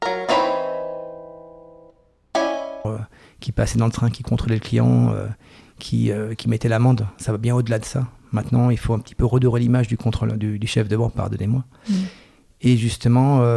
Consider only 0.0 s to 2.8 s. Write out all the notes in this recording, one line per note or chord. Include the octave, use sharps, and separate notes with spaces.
F#3 A#4
E3 C4 D#4 C#5 B5
C#4 E4 D5 D#5 G#5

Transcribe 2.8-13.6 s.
euh, qui passait dans le train, qui contrôlait le client, qui, qui mettait l'amende. Ça va bien au-delà de ça. Maintenant, il faut un petit peu redorer l'image du contrôle du, chef de bord, pardonnez-moi. Mm. Et justement,